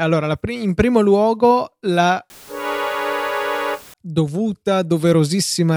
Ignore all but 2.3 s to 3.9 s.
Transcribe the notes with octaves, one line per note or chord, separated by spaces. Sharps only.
D4 G#4 A#4 B4 C#5